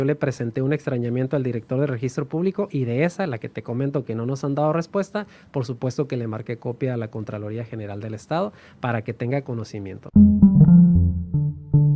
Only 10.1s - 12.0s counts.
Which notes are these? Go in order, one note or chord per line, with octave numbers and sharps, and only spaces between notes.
F2 G#3
G3
D3
D#3
F3
F2
D3
D3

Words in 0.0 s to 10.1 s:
le presenté un extrañamiento al director de registro público y de esa, la que te comento que no nos han dado respuesta, por supuesto que le marqué copia a la Contraloría General del Estado para que tenga conocimiento.